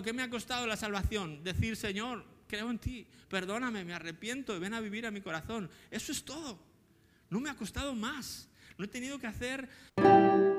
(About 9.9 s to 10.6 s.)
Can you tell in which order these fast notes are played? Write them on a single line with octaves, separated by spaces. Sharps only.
G3 E4 G4